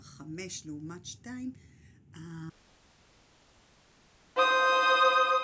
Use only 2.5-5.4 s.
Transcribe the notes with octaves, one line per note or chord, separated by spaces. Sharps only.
C5 D#6